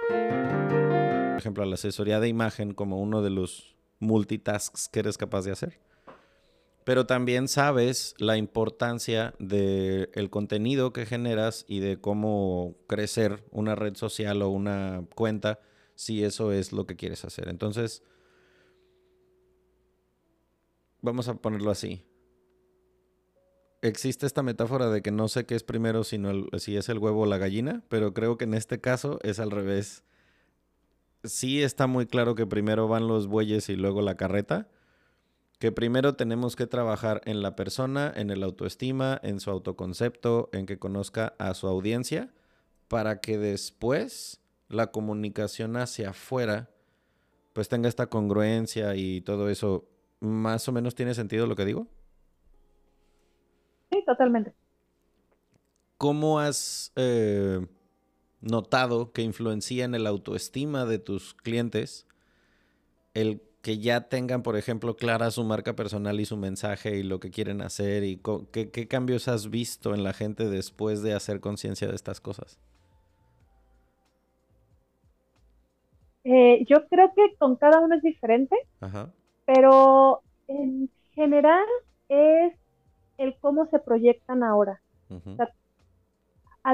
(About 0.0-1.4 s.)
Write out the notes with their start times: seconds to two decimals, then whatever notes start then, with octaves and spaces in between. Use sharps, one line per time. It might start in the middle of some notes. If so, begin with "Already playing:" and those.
Already playing: A#4
0.09 A3 F4
0.30 C3 C4
0.44 C3
0.50 D3 G3
0.69 D3 A#4
0.90 F4
1.10 C3 C4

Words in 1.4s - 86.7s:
ejemplo, a la asesoría de imagen como uno de los multitasks que eres capaz de hacer, pero también sabes la importancia del el contenido que generas y de cómo crecer una red social o una cuenta si eso es lo que quieres hacer. Entonces, vamos a ponerlo así. Existe esta metáfora de que no sé qué es primero, sino si es el huevo o la gallina, pero creo que en este caso es al revés. Sí está muy claro que primero van los bueyes y luego la carreta, que primero tenemos que trabajar en la persona, en el autoestima, en su autoconcepto, en que conozca a su audiencia, para que después la comunicación hacia afuera pues tenga esta congruencia y todo eso. ¿Más o menos tiene sentido lo que digo? Sí, totalmente. ¿Cómo has eh, notado que influencia en el autoestima de tus clientes el que ya tengan, por ejemplo, clara su marca personal y su mensaje y lo que quieren hacer y qué, cambios has visto en la gente después de hacer conciencia de estas cosas? Eh, yo creo que con cada uno es diferente, pero en general es el cómo se proyectan ahora. a